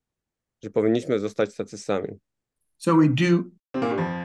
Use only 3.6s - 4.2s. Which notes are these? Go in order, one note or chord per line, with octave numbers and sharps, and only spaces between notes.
C3 C4
A#2 A#3
G2 G3
F2 F3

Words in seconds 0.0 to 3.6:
że powinniśmy zostać tacy sami. So we do